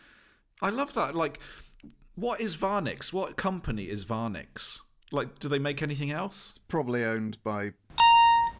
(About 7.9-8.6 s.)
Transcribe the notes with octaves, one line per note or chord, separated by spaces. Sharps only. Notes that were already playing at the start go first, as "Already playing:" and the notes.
A#5